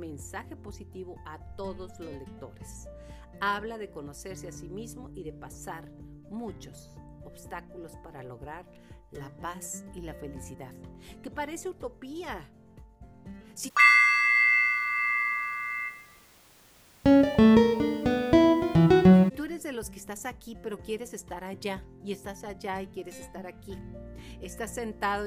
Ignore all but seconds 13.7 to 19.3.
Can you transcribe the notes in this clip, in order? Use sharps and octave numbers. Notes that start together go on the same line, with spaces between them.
D6 F#6 G#6 B6 C7 E7
C#4
D5
A3
A#4
D4
B3
E4
F4
E3
F#4
F#3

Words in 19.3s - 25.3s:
tú eres de los que estás aquí pero quieres estar allá y estás allá y quieres estar aquí, estás sentado